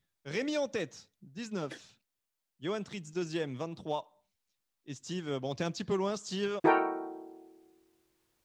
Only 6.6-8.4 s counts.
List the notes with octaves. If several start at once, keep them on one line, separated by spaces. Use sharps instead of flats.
E4 F#4 A4 A#4 D#5 G5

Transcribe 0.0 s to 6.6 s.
Rémi en tête, 19. Johan Tritz, deuxième, 23. Et Steve, euh, bon, t'es un petit peu loin, Steve.